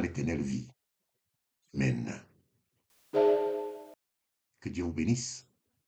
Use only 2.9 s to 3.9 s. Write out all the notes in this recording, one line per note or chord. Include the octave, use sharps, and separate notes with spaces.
D#4 G#4 C5 D5 E5 A5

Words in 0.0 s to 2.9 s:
l'éternelle vie. Amen.